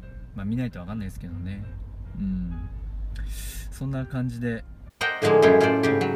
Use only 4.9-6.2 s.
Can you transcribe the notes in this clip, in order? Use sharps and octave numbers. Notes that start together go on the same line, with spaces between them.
A#4 C5 D5 D#5 F#5 G5
A2 D3 F3 G#3 A#3
F#2 G#3 E4 F4 G5
A2 F4 A4 C5 D5
G#2 C#3 G4
F#3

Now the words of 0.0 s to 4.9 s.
まあ見ないと分かんないですけどね。うん。そんな感じで